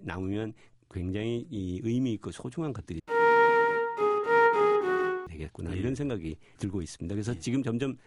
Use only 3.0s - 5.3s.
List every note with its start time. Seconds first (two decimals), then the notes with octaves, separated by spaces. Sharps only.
3.12 A#4
3.98 G#4
4.26 A#4
4.55 G#4
4.84 F#4